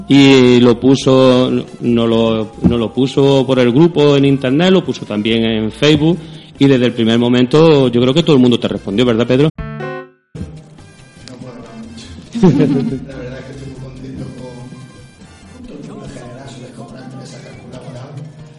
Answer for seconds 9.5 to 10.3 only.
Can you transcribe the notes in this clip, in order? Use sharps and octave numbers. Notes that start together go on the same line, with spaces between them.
D3 A3
C4 F#4